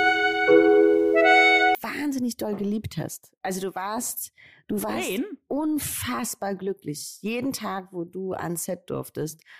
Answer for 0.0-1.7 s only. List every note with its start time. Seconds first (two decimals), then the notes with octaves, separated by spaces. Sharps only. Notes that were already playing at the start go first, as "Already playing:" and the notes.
Already playing: E4 G#4 F#5
0.48 E4 G#4 B4
1.14 E5
1.23 F#5